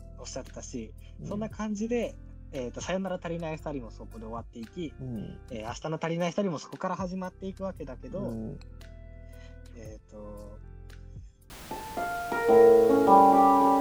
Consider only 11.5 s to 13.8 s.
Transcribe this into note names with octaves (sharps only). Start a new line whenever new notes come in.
A5
F5
A#4
A2
C#4
G3
G4
A4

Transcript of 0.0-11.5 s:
おっしゃってたし、そんな感じで、えっ、と、さよなら足りない二人もそこで終わっていき、うん。えー明日の足りない二人もそこから始まっていくわけだけど、うん。えっ、と、